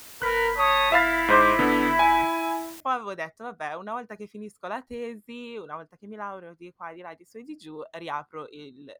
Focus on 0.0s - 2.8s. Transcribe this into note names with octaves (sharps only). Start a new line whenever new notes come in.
G1 A#4 B4 F#6 B6
C#5 A5 D#6
E4 E5 F5 A6
G#2 C5 D6
D3 B3
G#5